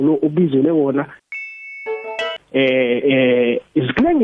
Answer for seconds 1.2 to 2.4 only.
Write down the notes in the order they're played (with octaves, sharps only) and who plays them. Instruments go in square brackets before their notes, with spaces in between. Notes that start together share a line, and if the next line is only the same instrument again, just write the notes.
[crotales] C#7 E7
[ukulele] A4 C#5 F#5
E5 A5
[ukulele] A#4 B5 [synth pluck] E5 [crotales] G6 F#7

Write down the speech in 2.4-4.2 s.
eh eh iziklenge